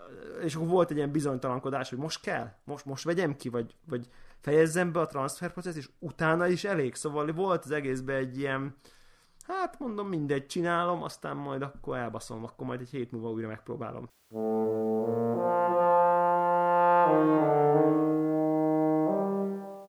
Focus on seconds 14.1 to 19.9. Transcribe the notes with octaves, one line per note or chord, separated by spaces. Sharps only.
A2
A2
A#2
F3
F3
D#3
D3
D#3
G3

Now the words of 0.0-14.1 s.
és akkor volt egy ilyen bizonytalankodás, hogy most kell, most, most vegyem ki, vagy, vagy fejezzem be a transferprocessz, és utána is elég. Szóval volt az egészben egy ilyen, hát mondom, mindegy, csinálom, aztán majd akkor elbaszom, akkor majd egy hét múlva újra megpróbálom.